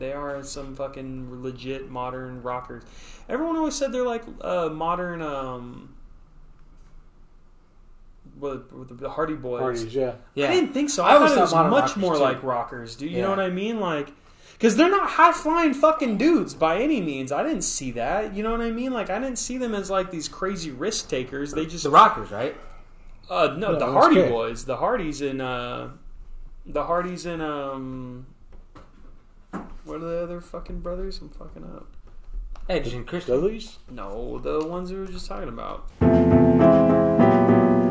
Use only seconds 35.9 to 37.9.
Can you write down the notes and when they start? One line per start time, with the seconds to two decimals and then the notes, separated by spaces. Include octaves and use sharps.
36.01 E2 C3 F3 A3
36.31 E2 C3 F3 A3
36.59 E3 G#3 C4 E4
36.89 E3 G#3 C4 E4
37.18 A#2 F#3 B3 E4 G4
37.48 A#2 F#3 B3 E4 G4